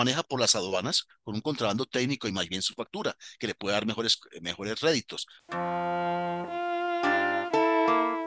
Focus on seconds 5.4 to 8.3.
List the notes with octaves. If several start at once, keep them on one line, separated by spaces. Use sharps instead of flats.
F2 F3
F4
G#2 D4 G4
E4 A4
A#3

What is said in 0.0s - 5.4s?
maneja por las aduanas con un contrabando técnico y más bien su factura, que le puede dar mejores, mejores réditos,